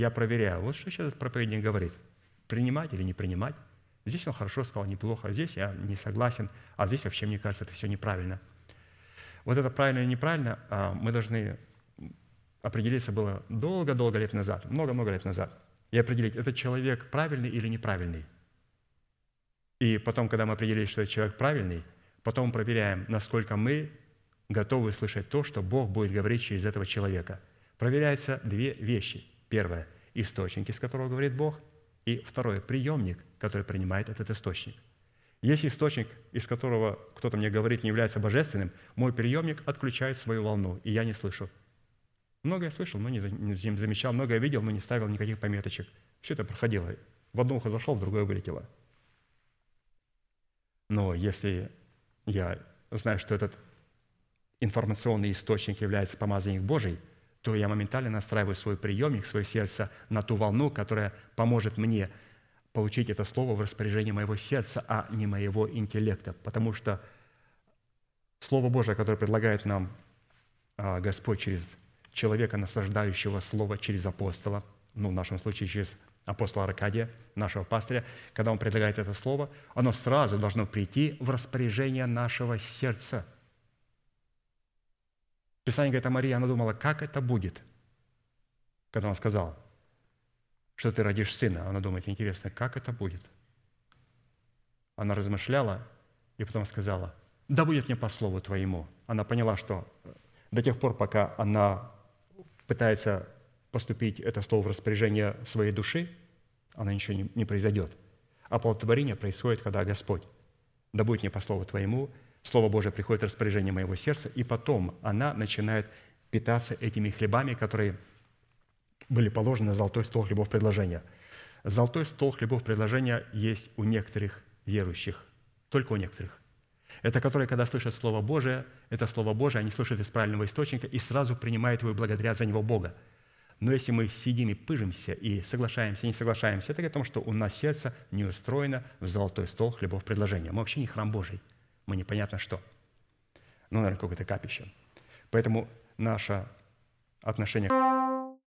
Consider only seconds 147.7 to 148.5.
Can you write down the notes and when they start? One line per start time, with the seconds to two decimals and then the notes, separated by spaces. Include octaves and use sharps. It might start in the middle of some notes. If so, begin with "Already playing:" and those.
Already playing: C4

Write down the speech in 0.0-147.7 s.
я проверяю, вот что сейчас этот проповедник говорит, принимать или не принимать. Здесь он хорошо сказал, неплохо, здесь я не согласен, а здесь вообще, мне кажется, это все неправильно. Вот это правильно или неправильно, а, мы должны определиться было долго-долго лет назад, много-много лет назад, и определить, этот человек правильный или неправильный. И потом, когда мы определились, что человек правильный, потом проверяем, насколько мы готовы слышать то, что Бог будет говорить через этого человека. Проверяются две вещи. Первое– источник, из которого говорит Бог, и второе– приемник, который принимает этот источник. Если источник, из которого кто-то мне говорит, не является божественным, мой приемник отключает свою волну, и я не слышу. Много я слышал, но не замечал, много я видел, но не ставил никаких пометочек. Все это проходило. В одно ухо зашел, в другое вылетело. Но если я знаю, что этот информационный источник является помазанник Божий, то я моментально настраиваю свой приемник, свое сердце на ту волну, которая поможет мне получить это слово в распоряжение моего сердца, а не моего интеллекта. Потому что Слово Божие, которое предлагает нам а, Господь через человека, наслаждающего Слово через апостола, ну, в нашем случае через апостола Аркадия, нашего пастыря, когда он предлагает это Слово, оно сразу должно прийти в распоряжение нашего сердца. Писание говорит о Марии, она думала, как это будет, когда он сказал, что ты родишь сына. Она думает, интересно, как это будет? Она размышляла и потом сказала, да будет мне по слову твоему. Она поняла, что до тех пор, пока она пытается поступить это слово в распоряжение своей души, она ничего не, не произойдет. А плодотворение происходит, когда Господь, да будет мне по слову Твоему, Слово Божие приходит в распоряжение моего сердца, и потом она начинает питаться этими хлебами, которые были положены на золотой стол хлебов предложения. Золотой стол хлебов предложения есть у некоторых верующих, только у некоторых. Это которые, когда слышат Слово Божие, это Слово Божие, они слышат из правильного источника и сразу принимают его и благодарят за него Бога. Но если мы сидим и пыжимся, и соглашаемся, не соглашаемся, это о том, что у нас сердце не устроено в золотой стол хлебов предложения. Мы вообще не храм Божий. Мы непонятно что. Ну, наверное, какое-то капище. Поэтому наше отношение